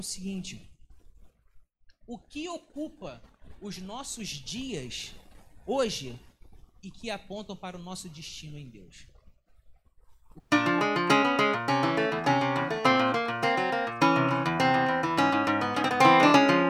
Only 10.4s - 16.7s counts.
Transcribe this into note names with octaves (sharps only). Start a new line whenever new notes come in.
A#2 D4
F3
G#3
F3
G#3 C#4
B3
G#3
A#2
C3 C#4
E3
A3
E2
C3 C#4
C3
E2
A3
A#2 C4
A#2
A#3
A#2
A#3 C4
F#3
A#3
A#2
E3 C#4
C3
E3
E2
C3 C4
E2
E2
E3
G#2 C#4
G#2
G#2
B3
G#2 C#4
C4
B3
E3 C4
G#3 D4
G#3 C#4
F3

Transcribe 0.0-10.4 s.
é o seguinte: o que ocupa os nossos dias hoje e que apontam para o nosso destino em Deus? O